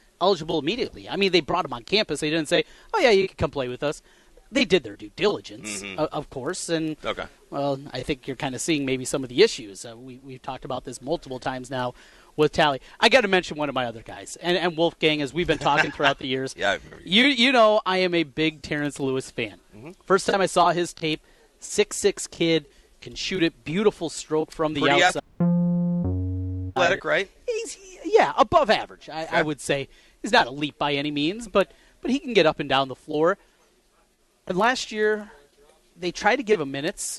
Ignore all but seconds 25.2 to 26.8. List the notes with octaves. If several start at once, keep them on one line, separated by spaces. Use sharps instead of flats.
F3
F#2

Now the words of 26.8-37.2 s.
athletic, right? He's yeah, above average. I, I would say he's not elite by any means, but but he can get up and down the floor. And last year, they tried to give him minutes.